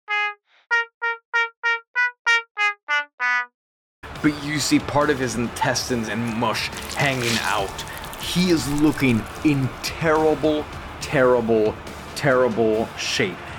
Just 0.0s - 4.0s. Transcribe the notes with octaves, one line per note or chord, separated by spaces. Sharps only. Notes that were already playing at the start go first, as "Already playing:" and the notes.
G#4
A#4
A#4
A#4
A#4
B4
A#4
G#4
D4
B3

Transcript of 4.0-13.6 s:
but you see part of his intestines and mush hanging out. He is looking in terrible, terrible, terrible shape.